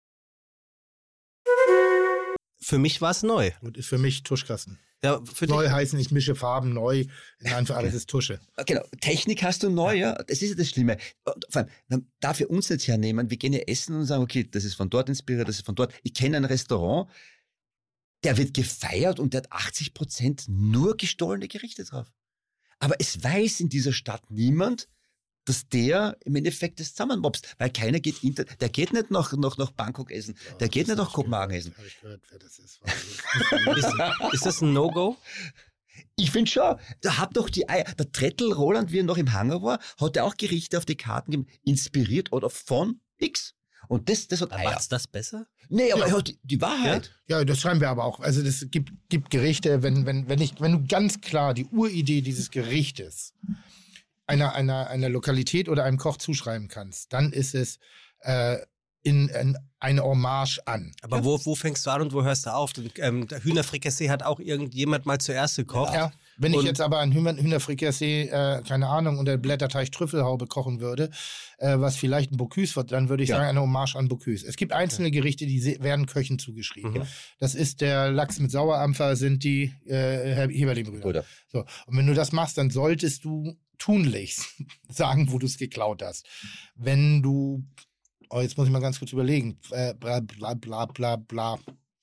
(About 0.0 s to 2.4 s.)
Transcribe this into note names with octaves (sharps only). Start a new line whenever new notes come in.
B4
C5
F#4